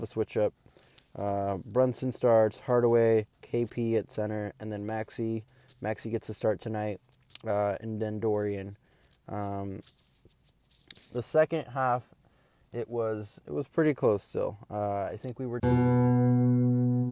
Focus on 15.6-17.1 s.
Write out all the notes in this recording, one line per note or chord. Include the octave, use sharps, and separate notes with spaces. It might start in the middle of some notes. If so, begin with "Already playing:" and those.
B2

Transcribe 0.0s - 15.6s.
a switch up. Uh, Brunson starts, Hardaway, KP at center, and then Maxi. Maxi gets to start tonight, uh, and then Dorian. Um, the second half it was it was pretty close still. Uh, I think we were